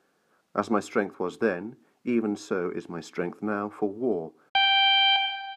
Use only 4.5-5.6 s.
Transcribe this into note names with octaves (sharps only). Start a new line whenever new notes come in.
G5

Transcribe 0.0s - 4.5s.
As my strength was then, even so is my strength now for war,